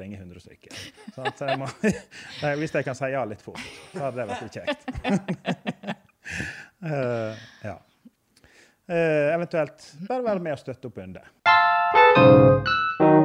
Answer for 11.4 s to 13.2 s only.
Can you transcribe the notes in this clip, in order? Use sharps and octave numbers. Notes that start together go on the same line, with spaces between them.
F5 A5 C6 E6
G#4 A4 B4 A5
B1 G#2 C#3 C5 D#6
E6 F#6
D#3 F#3 D#4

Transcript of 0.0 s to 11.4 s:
ringe 100 stykker. Sånn jeg må, hvis jeg kan si ja litt fort, så hadde det vært litt kjekt. uh, ja. Uh, eventuelt bare være med og støtte opp under.